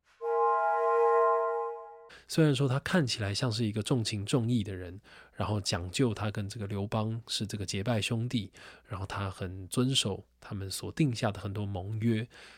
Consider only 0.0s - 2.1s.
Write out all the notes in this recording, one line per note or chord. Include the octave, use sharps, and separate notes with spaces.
A#4 E5 G#5 C6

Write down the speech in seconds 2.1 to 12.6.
虽然说他看起来像是一个重情重义的人，然后讲究他跟这个刘邦是这个结拜兄弟，然后他很遵守他们所定下的很多盟约。